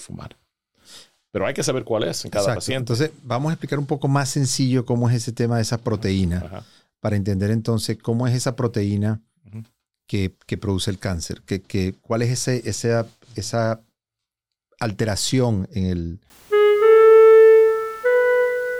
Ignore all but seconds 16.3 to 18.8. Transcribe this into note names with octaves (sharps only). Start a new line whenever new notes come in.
G#4
A4
B4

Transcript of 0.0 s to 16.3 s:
fumar. Pero hay que saber cuál es en cada paciente. Entonces, vamos a explicar un poco más sencillo cómo es ese tema de esa proteína, para entender entonces cómo es esa proteína que, produce el cáncer, que, que, cuál es ese, esa, esa alteración en el...